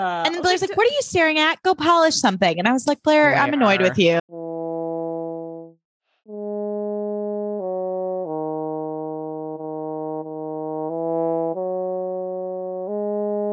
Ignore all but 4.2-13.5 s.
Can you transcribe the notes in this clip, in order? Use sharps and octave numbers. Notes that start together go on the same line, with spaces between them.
E3
G#3
F#3
D#3
D#3
D#3
E3
F#3
G#3